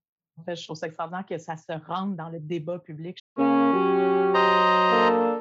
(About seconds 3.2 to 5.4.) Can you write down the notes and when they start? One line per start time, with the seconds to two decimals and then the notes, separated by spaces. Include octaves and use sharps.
3.38 C#3 A#3 C#4
3.74 F#3 G4
4.34 C5 D#5 A#5
4.91 A#3 D4 A4